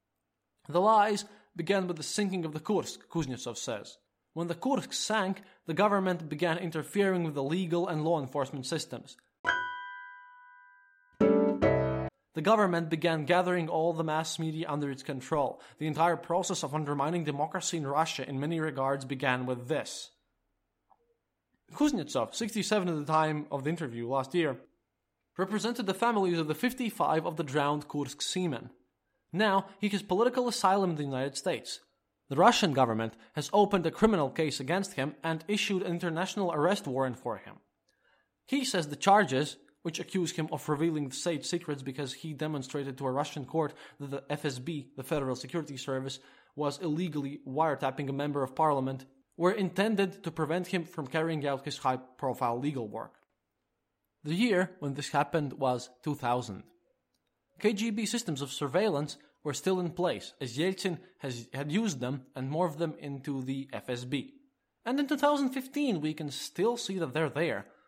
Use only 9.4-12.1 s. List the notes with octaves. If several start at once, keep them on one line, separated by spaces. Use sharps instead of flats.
B5 F#6 G6
G3 A3 C#4 D4 A4 C#5
C2 E4 A4 C#5 D#5 B6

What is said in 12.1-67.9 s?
The government began gathering all the mass media under its control. The entire process of undermining democracy in Russia in many regards began with this. Kuznetsov, 67 at the time of the interview last year, represented the families of the 55 of the drowned Kursk seamen. Now he has political asylum in the United States. The Russian government has opened a criminal case against him and issued an international arrest warrant for him. He says the charges, which accuse him of revealing state secrets because he demonstrated to a Russian court that the FSB, the Federal Security Service, was illegally wiretapping a member of parliament, were intended to prevent him from carrying out his high profile legal work. The year when this happened was 2000. KGB systems of surveillance were still in place, as Yeltsin has, had used them and morphed them into the FSB. And in 2015, we can still see that they're there.